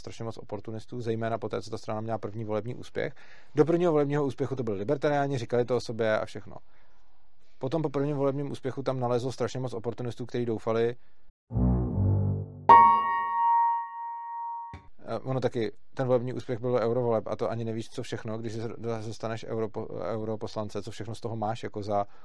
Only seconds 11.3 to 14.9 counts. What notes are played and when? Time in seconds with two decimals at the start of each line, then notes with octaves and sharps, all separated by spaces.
11.53 B1
11.93 G1
12.69 A#5 C#6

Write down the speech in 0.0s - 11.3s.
strašně moc oportunistů, zejména poté, co ta strana měla první volební úspěch. Do prvního volebního úspěchu to byli libertariáni, říkali to o sobě a všechno. Potom po prvním volebním úspěchu tam nalezlo strašně moc oportunistů, kteří doufali,